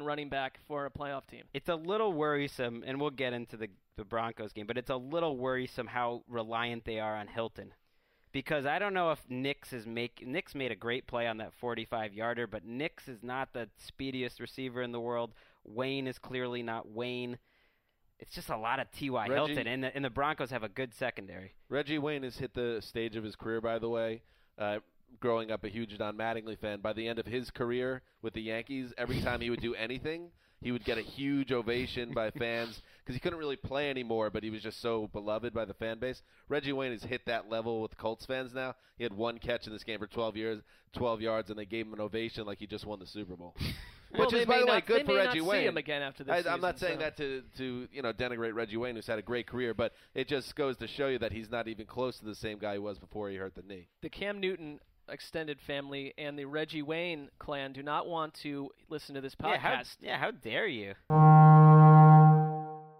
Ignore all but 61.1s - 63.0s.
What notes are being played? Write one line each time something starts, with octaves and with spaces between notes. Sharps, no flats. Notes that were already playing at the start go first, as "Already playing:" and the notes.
Already playing: D#3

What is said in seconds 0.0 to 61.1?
running back for a playoff team. It's a little worrisome, and we'll get into the, the Broncos game, but it's a little worrisome how reliant they are on Hilton. Because I don't know if Nicks is make Nicks made a great play on that 45 yarder, but Nicks is not the speediest receiver in the world. Wayne is clearly not Wayne. It's just a lot of T.Y. Reggie- Hilton, and the, and the Broncos have a good secondary. Reggie Wayne has hit the stage of his career, by the way. Uh, growing up a huge Don Mattingly fan, by the end of his career with the Yankees, every time he would do anything, he would get a huge ovation by fans because he couldn't really play anymore, but he was just so beloved by the fan base. Reggie Wayne has hit that level with Colts fans now. He had one catch in this game for 12 years, 12 yards, and they gave him an ovation like he just won the Super Bowl. Well, Which is, by the way, not- good for Reggie not see Wayne. him again after this I, I'm not saying so- that to to you know denigrate Reggie Wayne, who's had a great career, but it just goes to show you that he's not even close to the same guy he was before he hurt the knee. The Cam Newton extended family and the Reggie Wayne clan do not want to listen to this Yeah how, podcast. yeah, how dare you?